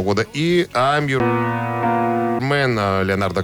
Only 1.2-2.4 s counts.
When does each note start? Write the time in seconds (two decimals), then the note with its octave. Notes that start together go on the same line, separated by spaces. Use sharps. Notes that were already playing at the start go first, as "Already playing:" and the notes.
Already playing: A#2 B3
1.83 A#3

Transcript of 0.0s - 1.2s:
года, и I'm Your